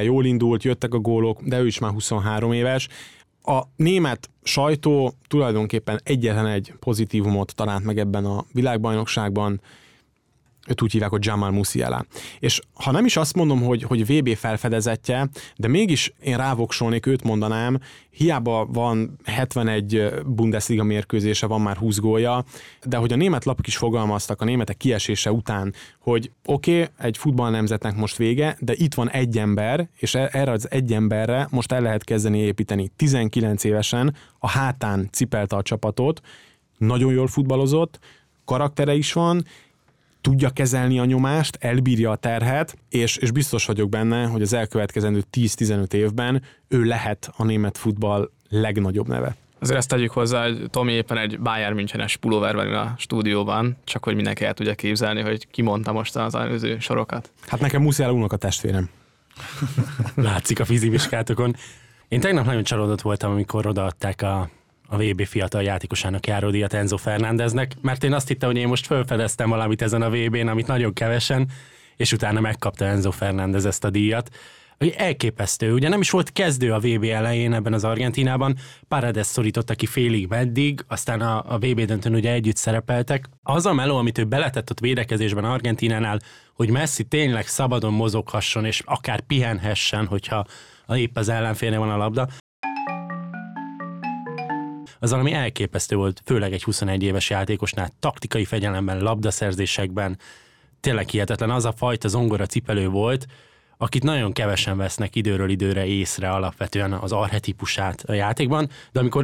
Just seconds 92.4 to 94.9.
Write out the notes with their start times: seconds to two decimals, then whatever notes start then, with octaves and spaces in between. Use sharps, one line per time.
92.63 C#4 G5
92.76 G#5
92.87 F3 G5
93.10 F3
93.34 A3
93.56 C#4
93.80 F3
94.03 B3 G#5
94.26 D#3
94.38 F#5
94.50 D4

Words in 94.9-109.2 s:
az valami elképesztő volt, főleg egy 21 éves játékosnál, taktikai fegyelemben, labdaszerzésekben, tényleg hihetetlen. Az a fajta zongora cipelő volt, akit nagyon kevesen vesznek időről időre észre alapvetően az arhetipusát a játékban, de amikor